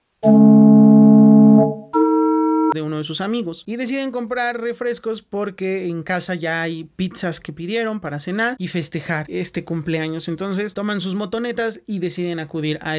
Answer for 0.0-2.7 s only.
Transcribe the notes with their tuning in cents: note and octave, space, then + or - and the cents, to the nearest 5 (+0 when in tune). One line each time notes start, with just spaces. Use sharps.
D3 +0 A3 -45 C#4 +0
D#4 +30 A4 +35